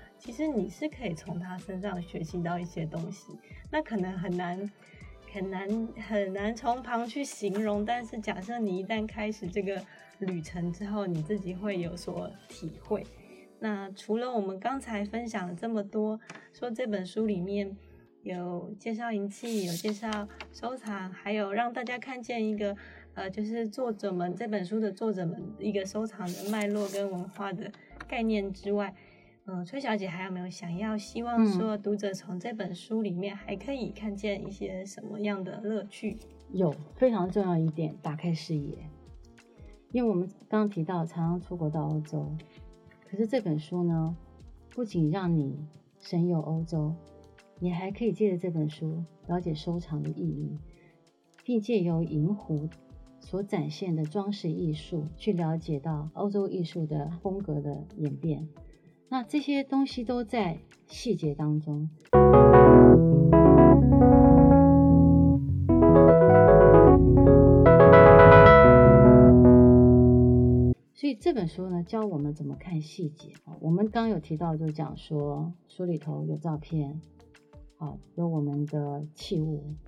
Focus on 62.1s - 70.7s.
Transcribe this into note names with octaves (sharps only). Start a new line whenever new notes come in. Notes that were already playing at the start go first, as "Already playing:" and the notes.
C#2 F#4 B4
B2 G#4 C#5
C#2 F#4 B4
B3 E4
B2
E3
C#3
C#2 E4 G#4
C#4 F#4
C#2
B3 E4
C#3 C#4
B3
F#2 C#4
B3
G#1 C#4
C#4
E3
C#4
E2 C#4
B2
E2
B2
C#3
F#2
G#1 B3 E4
E4 G#4
E3
G#4 C#5
E3 B4 E5
F#4 B4
G#2 F#5
B4 E5
G#1 G#4 C#5
F#4 B4
G#1
E4 G#4
E2 C#4 F#4
B2
C#4
E2 G#4 C#5
B2
E3 B4 E5
G#4 C#5
F#2
B4 E5
G#1 G#4 C#5
B4 E5
G#1
B4 E5
C#2 B4 E5
B2
C#2
B2
E2
B2